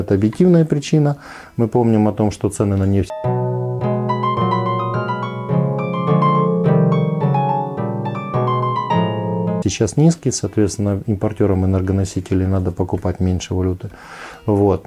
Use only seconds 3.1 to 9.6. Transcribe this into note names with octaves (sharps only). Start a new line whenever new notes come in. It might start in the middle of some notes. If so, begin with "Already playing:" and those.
Already playing: D#5 A5
B2 F#3
B2 G#3
B5
C6
A#2 F#3 C6
B5
C6
D#6
B2 G#3 F6
B5
C#6
C#3 F3 G#3
D6
C6
D3 F3 G#3 C#6
C6
C#6
C3 D#3 G3
C#6
C#3 F#3 A5
G#5
A5
A#2 G3
A5
D6
B2 G#3 C#6
C6
C6
B5
A2 F3 G#3 A#5
G#3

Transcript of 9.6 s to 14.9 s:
сейчас низкие, соответственно, импортерам энергоносителей надо покупать меньше валюты. Вот.